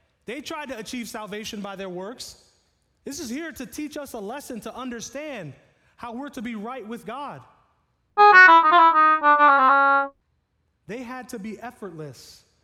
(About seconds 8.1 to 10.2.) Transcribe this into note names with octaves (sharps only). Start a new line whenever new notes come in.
G#4
F#4
E4
D#4
F4
E4
D#4
D4
D4
C#4
C4
C#4